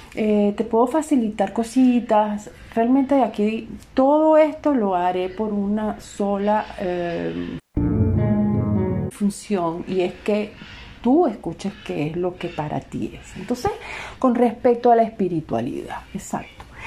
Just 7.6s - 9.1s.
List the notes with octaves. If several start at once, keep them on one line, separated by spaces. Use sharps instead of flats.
C2 F2 A#2 D4
F#2 A2 A3
A#2 D3 D#3 G#3
F2 G#2 B2
F#3
D2